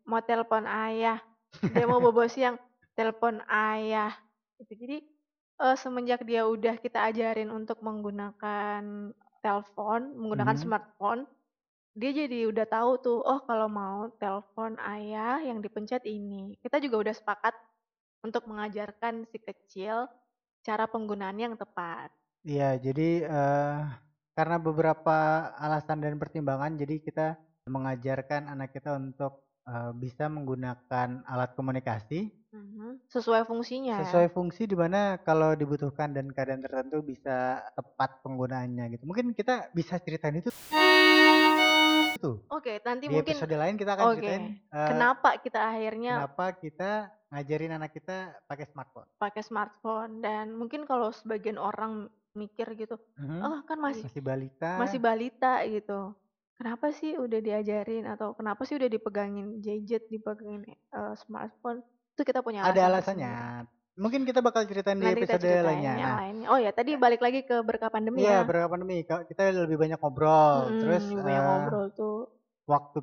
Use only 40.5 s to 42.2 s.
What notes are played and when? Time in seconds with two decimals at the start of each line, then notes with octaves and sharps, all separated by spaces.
40.73 D#4 F#4 A#5
41.57 F#5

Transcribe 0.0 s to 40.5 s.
mau telepon ayah. Dia mau bobo siang, telepon ayah. Gitu. Jadi eh, semenjak dia udah kita ajarin untuk menggunakan telepon, menggunakan Mhm. smartphone, dia jadi udah tahu tuh, oh kalau mau telepon ayah yang dipencet ini. Kita juga udah sepakat untuk mengajarkan si kecil cara penggunaannya yang tepat. Iya, jadi eh, karena beberapa alasan dan pertimbangan, jadi kita mengajarkan anak kita untuk eh, bisa menggunakan alat komunikasi Mhm. Sesuai fungsinya ya. sesuai fungsi di mana kalau dibutuhkan dan keadaan tertentu bisa tepat penggunaannya gitu. Mungkin kita bisa ceritain itu